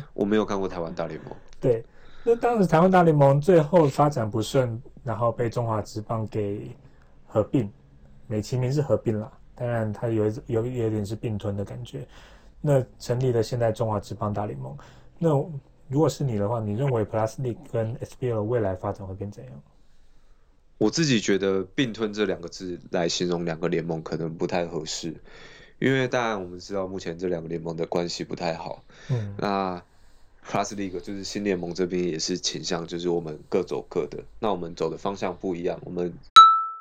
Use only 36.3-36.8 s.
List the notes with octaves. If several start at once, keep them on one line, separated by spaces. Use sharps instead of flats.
E6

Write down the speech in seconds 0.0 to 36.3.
我没有看过台湾大联盟。对，那当时台湾大联盟最后发展不顺，然后被中华职棒给合并，美其名是合并了，当然它有有有点是并吞的感觉。那成立了现在中华职棒大联盟。那 如果是你的话，你认为 Plus League 跟 SBL 未来发展会变怎样？我自己觉得“并吞”这两个字来形容两个联盟可能不太合适，因为当然我们知道目前这两个联盟的关系不太好。嗯，那 Plus League 就是新联盟这边也是倾向，就是我们各走各的。那我们走的方向不一样，我们